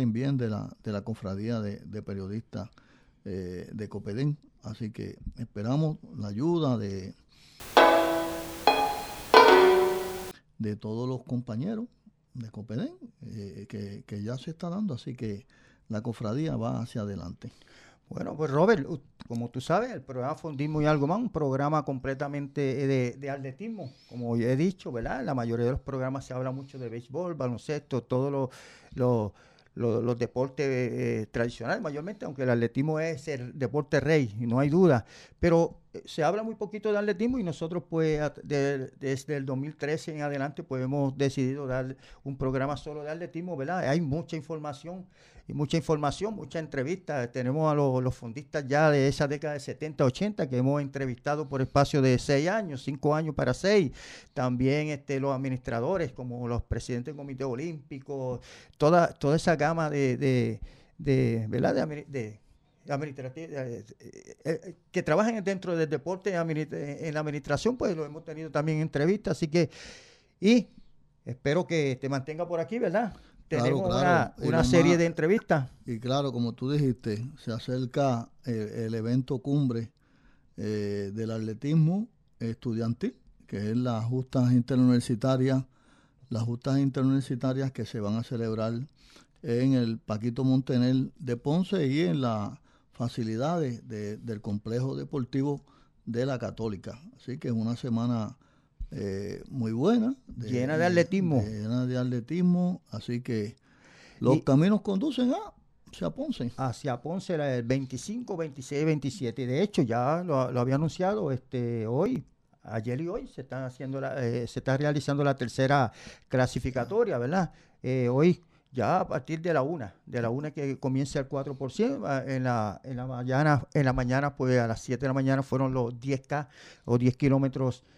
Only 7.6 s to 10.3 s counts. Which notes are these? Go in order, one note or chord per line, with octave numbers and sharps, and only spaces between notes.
E3 C#5 E5
G#5
B3 A#4
F#3 G3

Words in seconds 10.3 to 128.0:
todos los compañeros de Copedén, eh, que, que ya se está dando. Así que la cofradía va hacia adelante. Bueno, pues Robert, como tú sabes, el programa Fondismo y algo más, un programa completamente de, de, atletismo, como he dicho, ¿verdad? La mayoría de los programas se habla mucho de béisbol, baloncesto, todos los, deportes eh, tradicionales, mayormente, aunque el atletismo es el deporte rey, no hay duda. Pero eh, se habla muy poquito de atletismo y nosotros pues desde el 2013 en adelante pues hemos decidido dar un programa solo de atletismo, ¿verdad? Hay mucha información y mucha información, muchas entrevistas. Tenemos a los, los ya de esa década de 70, 80 que hemos entrevistado por espacio de seis años, cinco años para seis. También este, los administradores como los presidentes del Comité Olímpico, toda, toda esa gama de, de, de ¿verdad? eh, eh, eh, que trabajan dentro del deporte en la administración, pues lo hemos tenido también en entrevistas, así que, y espero que te mantenga por aquí, ¿verdad? Tenemos una, serie de entrevistas. Y claro, como tú dijiste, se acerca el, evento cumbre del atletismo estudiantil, que es las justas interuniversitarias, las justas interuniversitarias que se van a celebrar en el Paquito Montenel de Ponce y en la facilidades del complejo deportivo de la Católica. Así que es una semana eh, muy buena. llena de atletismo. llena de atletismo. Así que los caminos conducen a hacia Ponce. Hacia Ponce el 25, 26, 27. De hecho, ya lo, había anunciado este hoy. Ayer y hoy se están haciendo eh, se está realizando la tercera clasificatoria, ¿verdad? Eh, hoy ya a partir de la una, de la una que comienza el 4%, en la, en la mañana, en la mañana, pues a las 7 de la mañana fueron los 10K o 10 kilómetros